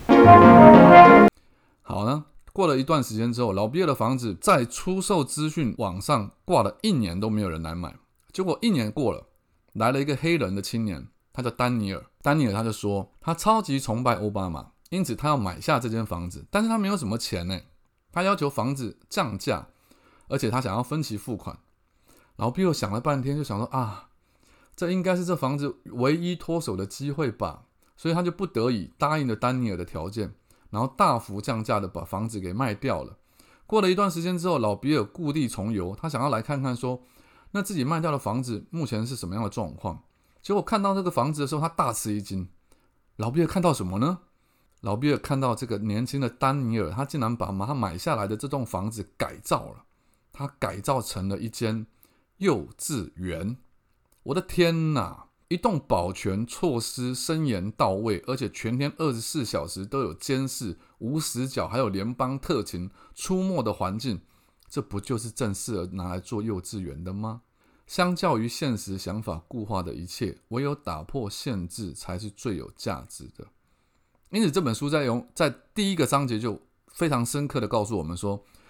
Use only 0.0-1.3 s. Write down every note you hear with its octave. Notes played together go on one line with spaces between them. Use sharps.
A#3 C#4 F4 A#4
G#2 F4
F3 A#3
C#3 D#4
F3 C#4
F3 F4
G#3 C#4 A#4